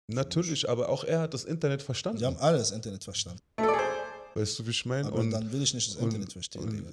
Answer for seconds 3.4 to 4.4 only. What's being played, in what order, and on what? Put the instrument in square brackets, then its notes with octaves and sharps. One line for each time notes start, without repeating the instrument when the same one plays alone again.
[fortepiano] A3
A4
D5
G#4
C5